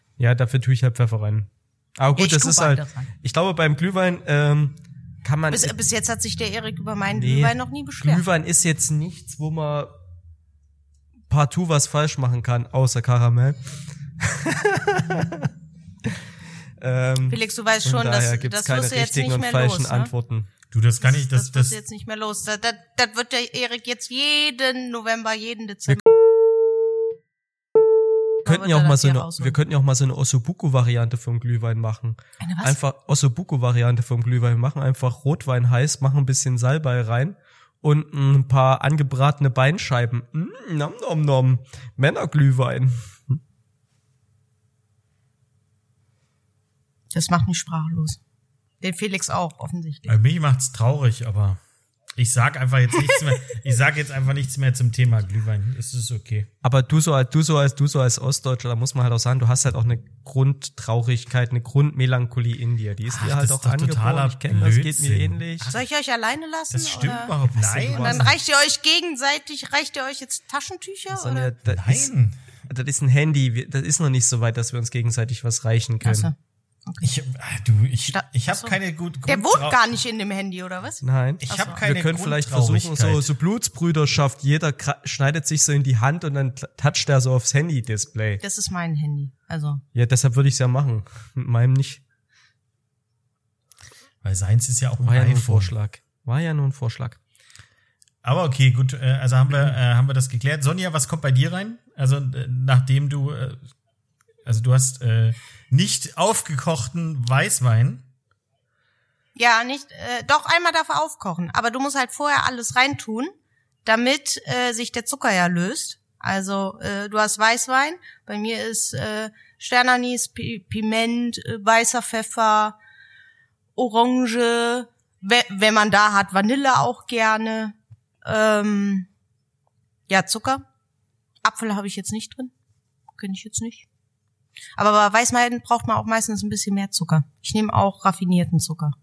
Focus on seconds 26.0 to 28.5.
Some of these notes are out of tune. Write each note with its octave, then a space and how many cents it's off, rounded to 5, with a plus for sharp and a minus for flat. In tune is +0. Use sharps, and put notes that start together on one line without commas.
A4 +40
A4 +10